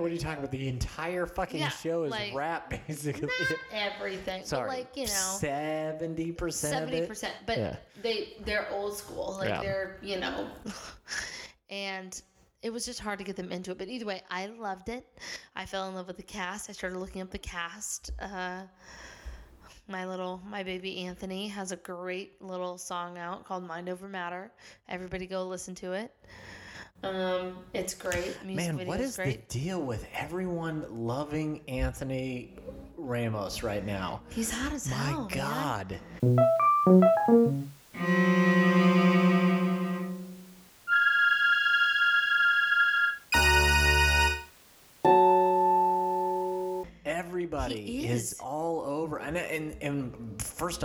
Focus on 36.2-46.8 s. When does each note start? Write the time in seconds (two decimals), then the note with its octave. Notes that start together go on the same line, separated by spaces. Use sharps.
36.23 B2
36.38 E5
36.60 D6
36.87 F#3
37.02 E5
37.17 G#5
37.28 A#3
37.46 C#3
37.97 F3 F#3
40.87 F6 G#6
43.32 D2 A#5 F#6 D#7
45.05 F#3 A5 A#5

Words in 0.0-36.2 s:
What are you talking about? The entire fucking Yeah, show is like- rap, basically. not everything, Sorry. but like you know, 70% Seventy percent, But Yeah. they they're old school, like Yeah. they're you know, and it was just hard to get them into it. But either way, I loved it. I fell in love with the cast. I started looking up the cast. Uh, my little my baby Anthony has a great little song out called Mind Over Matter. Everybody go listen to it. Um, it's great. Music Man, what is great. the deal with everyone loving Anthony Ramos right now? He's hot as My hell. My God,